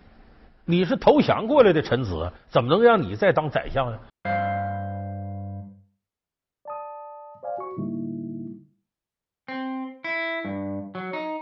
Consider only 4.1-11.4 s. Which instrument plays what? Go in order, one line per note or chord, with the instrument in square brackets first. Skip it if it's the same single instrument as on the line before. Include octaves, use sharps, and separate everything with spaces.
[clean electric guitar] G2 C5 F5
[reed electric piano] D5 A5 D#6
C5 D5 F5 G#5
F#4 C#6
A2 D3 G3 A#3 D#4 E4
[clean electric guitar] C4
E4
G2
F#3
D#4